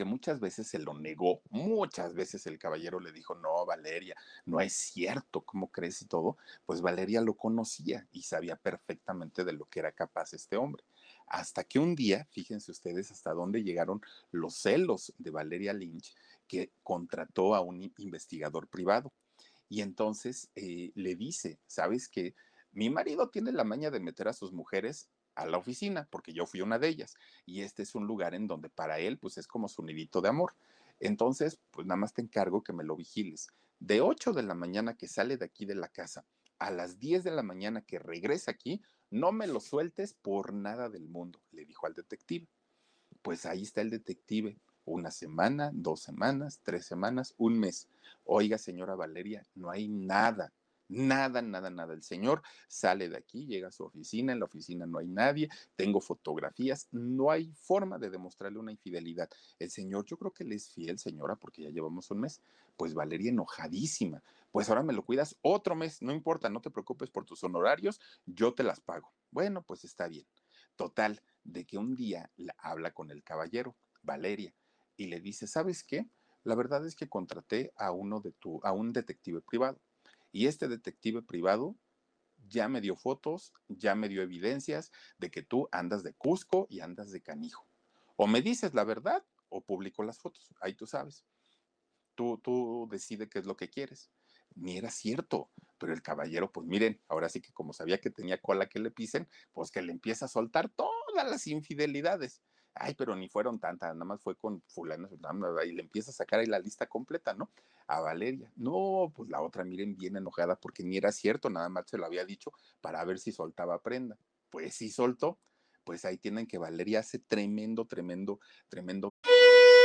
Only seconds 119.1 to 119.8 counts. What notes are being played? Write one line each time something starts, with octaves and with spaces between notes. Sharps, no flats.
B4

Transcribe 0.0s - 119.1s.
muchas veces se lo negó, muchas veces el caballero le dijo, no, Valeria, no es cierto, ¿cómo crees y todo? Pues Valeria lo conocía y sabía perfectamente de lo que era capaz este hombre. Hasta que un día, fíjense ustedes hasta dónde llegaron los celos de Valeria Lynch, que contrató a un investigador privado. Y entonces eh, le dice, ¿sabes qué? Mi marido tiene la maña de meter a sus mujeres a la oficina, porque yo fui una de ellas, y este es un lugar en donde para él, pues es como su nidito de amor. Entonces, pues nada más te encargo que me lo vigiles. De 8 de la mañana que sale de aquí de la casa a las 10 de la mañana que regresa aquí, no me lo sueltes por nada del mundo, le dijo al detective. Pues ahí está el detective, una semana, dos semanas, tres semanas, un mes. Oiga, señora Valeria, no hay nada, Nada, nada, nada. El señor sale de aquí, llega a su oficina, en la oficina no hay nadie, tengo fotografías, no hay forma de demostrarle una infidelidad. El señor, yo creo que le es fiel, señora, porque ya llevamos un mes. Pues Valeria enojadísima. Pues ahora me lo cuidas otro mes, no importa, no te preocupes por tus honorarios, yo te las pago. Bueno, pues está bien. Total, de que un día la habla con el caballero, Valeria, y le dice, ¿sabes qué? La verdad es que contraté a uno de tu, a un detective privado y este detective privado ya me dio fotos, ya me dio evidencias de que tú andas de Cusco y andas de canijo. O me dices la verdad o publico las fotos, ahí tú sabes. Tú, tú decides qué es lo que quieres. Ni era cierto, pero el caballero, pues miren, ahora sí que como sabía que tenía cola que le pisen, pues que le empieza a soltar todas las infidelidades ay, pero ni fueron tantas, nada más fue con fulano, y le empieza a sacar ahí la lista completa, ¿no? A Valeria. No, pues la otra, miren, bien enojada porque ni era cierto, nada más se lo había dicho para ver si soltaba prenda. Pues sí soltó, pues ahí tienen que Valeria hace tremendo, tremendo, tremendo